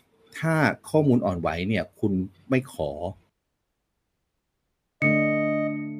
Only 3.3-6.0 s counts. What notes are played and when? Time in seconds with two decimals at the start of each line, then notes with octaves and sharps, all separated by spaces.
5.02 D3 A3 D4 D#5 C#7